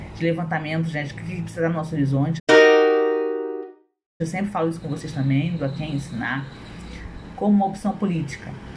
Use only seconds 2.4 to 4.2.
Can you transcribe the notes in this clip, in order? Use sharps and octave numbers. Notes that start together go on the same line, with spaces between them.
D#4 F#4 G4 A#4